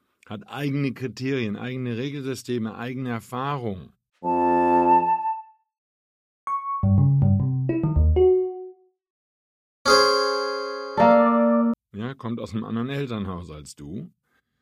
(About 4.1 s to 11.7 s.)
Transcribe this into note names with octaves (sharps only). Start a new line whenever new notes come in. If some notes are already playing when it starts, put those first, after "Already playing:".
F2 A5
C#6
G2
C#3
G2
C3
E4
D#3
D#2
F#4
C#4 G#4 C5
A#3 A4 D5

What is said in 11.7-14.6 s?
Ja, kommt aus einem anderen Elternhaus als du